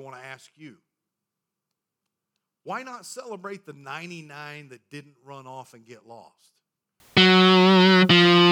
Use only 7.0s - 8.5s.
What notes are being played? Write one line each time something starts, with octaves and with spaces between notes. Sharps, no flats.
F#3
F3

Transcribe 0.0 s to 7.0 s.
want to ask you. Why not celebrate the 99 that didn't run off and get lost?